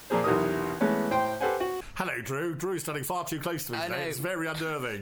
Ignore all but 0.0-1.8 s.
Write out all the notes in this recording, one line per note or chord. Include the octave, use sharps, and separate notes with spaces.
A#2 F3 A#3 G#4 C5
B1 E2 C3 A#4 D#6
E3 G#3 A3 B3 C#4
A2 C5 G5 C6
G4 A4 B4 C5 F#5 G#5
F#4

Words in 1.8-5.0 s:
Hello, Drew. Drew's standing far too close to me today. It's very unnerving.